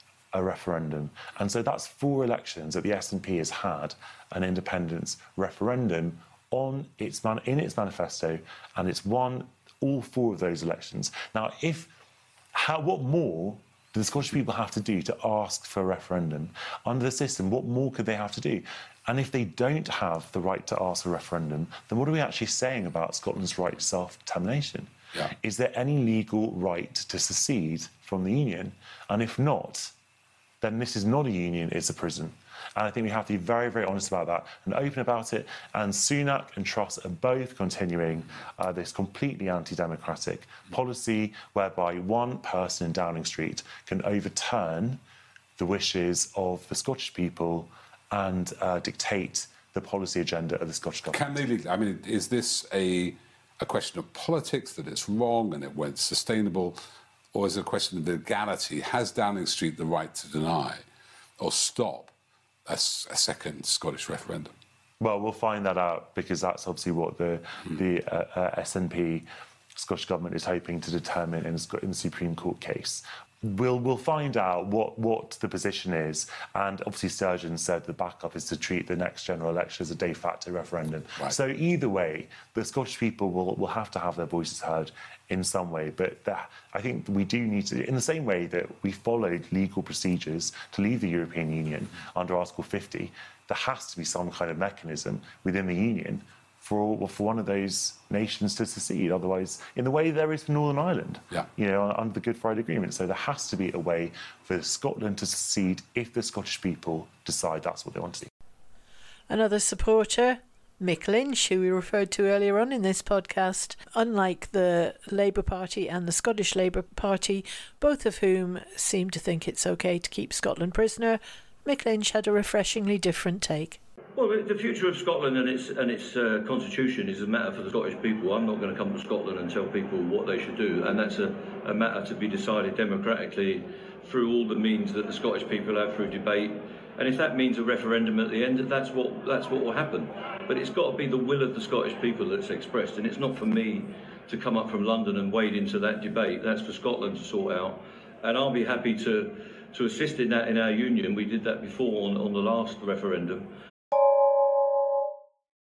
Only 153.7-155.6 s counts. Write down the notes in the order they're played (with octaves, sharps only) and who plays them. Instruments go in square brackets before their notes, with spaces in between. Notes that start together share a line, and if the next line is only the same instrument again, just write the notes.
[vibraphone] C#5 D5 G#5 A#5 C6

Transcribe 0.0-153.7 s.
a referendum. And so that's four elections that the SNP has had an independence referendum on its man- in its manifesto, and it's won all four of those elections. Now, if how, what more do the Scottish people have to do to ask for a referendum under the system? What more could they have to do? And if they don't have the right to ask for a referendum, then what are we actually saying about Scotland's right to self determination? Yeah. Is there any legal right to secede from the Union? And if not, then this is not a union, it's a prison. And I think we have to be very, very honest about that and open about it. And Sunak and Truss are both continuing uh, this completely anti democratic policy whereby one person in Downing Street can overturn the wishes of the Scottish people and uh, dictate the policy agenda of the Scottish government. Can they? Legally? I mean, is this a a question of politics that it's wrong and it won't sustainable, or is it a question of legality? Has Downing Street the right to deny or stop a, a second Scottish referendum? Well, we'll find that out because that's obviously what the mm. the uh, uh, SNP Scottish Government is hoping to determine in, in the Supreme Court case we'll we'll find out what what the position is. And obviously, Sturgeon said the backup is to treat the next general election as a de facto referendum. Right. So either way, the Scottish people will will have to have their voices heard in some way. But that, I think we do need to, in the same way that we followed legal procedures to leave the European Union under Article 50, there has to be some kind of mechanism within the Union for for one of those nations to secede. Otherwise, in the way there is for Northern Ireland, Yeah. you know, under the Good Friday Agreement. So there has to be a way for Scotland to secede if the Scottish people decide that's what they want to do. Another supporter, Mick Lynch, who we referred to earlier on in this podcast, unlike the Labour Party and the Scottish Labour Party, both of whom seem to think it's okay to keep Scotland prisoner, Mick Lynch had a refreshingly different take. Well, the- future of Scotland and its and its uh, constitution is a matter for the Scottish people. I'm not going to come to Scotland and tell people what they should do, and that's a, a matter to be decided democratically through all the means that the Scottish people have through debate. And if that means a referendum at the end, that's what that's what will happen. But it's got to be the will of the Scottish people that's expressed, and it's not for me to come up from London and wade into that debate. That's for Scotland to sort out, and I'll be happy to to assist in that in our union. We did that before on, on the last referendum,